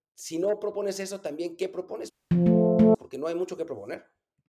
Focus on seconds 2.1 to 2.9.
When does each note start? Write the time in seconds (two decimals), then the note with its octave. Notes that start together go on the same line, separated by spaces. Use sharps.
2.31 F3
2.46 A3
2.79 A3